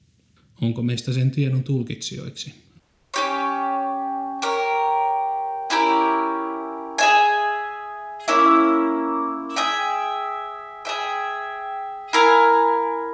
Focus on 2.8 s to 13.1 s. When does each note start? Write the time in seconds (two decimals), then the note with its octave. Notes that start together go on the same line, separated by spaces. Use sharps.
3.14 C#4 G4 C#5
4.42 G4 A#4 C#5
5.70 C#4 E4 G4 A#4
6.98 G#4 E5 G#5
8.28 A#3 C#4 E4
9.56 G#4 E5 G5
10.85 G#4 E5 G5
12.13 E4 A#4 F5 G#5